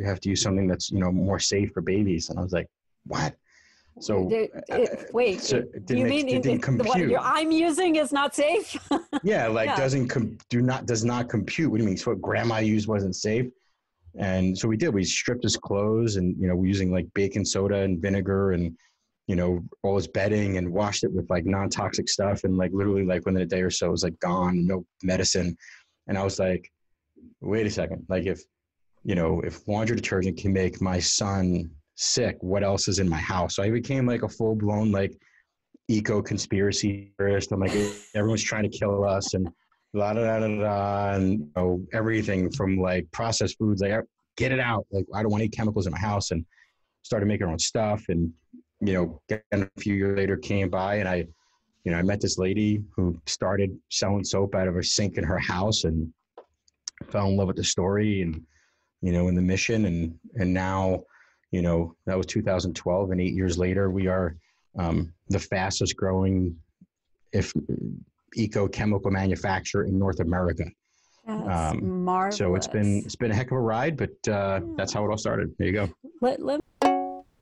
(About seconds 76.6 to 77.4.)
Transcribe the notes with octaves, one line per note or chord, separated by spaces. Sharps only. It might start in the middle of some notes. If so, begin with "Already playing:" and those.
C#4 F#4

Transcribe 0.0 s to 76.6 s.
You have to use something that's, you know, more safe for babies. And I was like, What? So it, uh, it, wait, so it you mean it, it what I'm using is not safe? yeah, like yeah. doesn't com- do not does not compute. What do you mean? So what grandma used wasn't safe? And so we did. We stripped his clothes, and you know, we're using like baking soda and vinegar, and you know, all his bedding, and washed it with like non-toxic stuff. And like literally, like within a day or so, it was like gone, no medicine. And I was like, wait a second, like if you know, if laundry detergent can make my son sick, what else is in my house? So I became like a full blown like eco conspiracy theorist. I'm like, everyone's trying to kill us, and la da da da, da and you know, everything from like processed foods. Like, get it out. Like, I don't want any chemicals in my house, and started making our own stuff. And you know, a few years later, came by, and I, you know, I met this lady who started selling soap out of a sink in her house, and fell in love with the story, and you know, in the mission, and and now, you know, that was 2012, and eight years later, we are um, the fastest growing if eco chemical manufacturer in North America. That's um, marvelous. So it's been it's been a heck of a ride, but uh, yeah. that's how it all started. There you go. Let, let